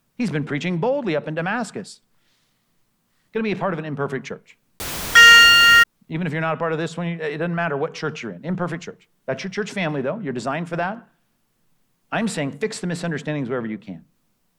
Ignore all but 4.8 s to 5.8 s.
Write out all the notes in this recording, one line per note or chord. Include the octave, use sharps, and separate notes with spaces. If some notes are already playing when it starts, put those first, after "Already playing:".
F6 A#6 F7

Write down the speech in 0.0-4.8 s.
He's been preaching boldly up in Damascus going to be a part of an imperfect church.